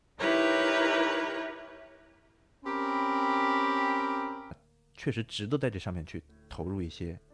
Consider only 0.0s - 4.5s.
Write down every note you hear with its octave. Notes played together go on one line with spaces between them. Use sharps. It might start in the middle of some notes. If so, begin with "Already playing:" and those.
D#4 E4 G4 A#4 B4 C#5
C4 C#4 G4 A#4 B5